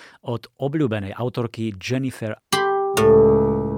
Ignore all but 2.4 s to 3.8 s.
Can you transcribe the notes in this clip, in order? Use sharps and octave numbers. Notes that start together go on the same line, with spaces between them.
G4 B5 C6
C#2 A2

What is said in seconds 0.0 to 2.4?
od obľúbenej autorky Jennifer